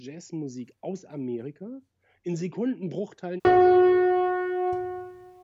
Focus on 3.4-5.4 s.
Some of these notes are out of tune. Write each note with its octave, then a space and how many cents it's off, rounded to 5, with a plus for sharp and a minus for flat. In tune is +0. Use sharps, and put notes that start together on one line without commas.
F#4 -30